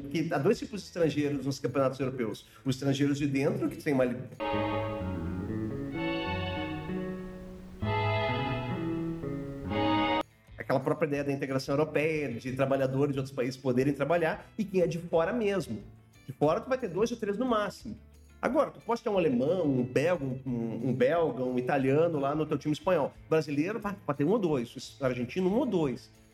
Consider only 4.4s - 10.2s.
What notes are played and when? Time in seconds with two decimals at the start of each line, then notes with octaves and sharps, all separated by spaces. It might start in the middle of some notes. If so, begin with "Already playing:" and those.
Already playing: A3 D#4 G#4 C#5
4.53 G#2
5.01 F#2
5.15 E2
5.25 F#2
5.39 G#2
5.48 A2
5.71 C#3
5.94 E3 F#4 C#5 F#5 A5
6.26 F#2
6.57 D#3
6.89 F#3
7.82 G#2 G#4 B4 E5 A5
8.29 B2
8.38 C#3
8.47 B2
8.71 F#3
8.76 E3
9.23 C#3
9.65 F#2
9.70 G#2 B3 D#4 G#4 C#5 F#5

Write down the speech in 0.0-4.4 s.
Porque há dois tipos de estrangeiros nos campeonatos europeus. Os estrangeiros de dentro, que tem uma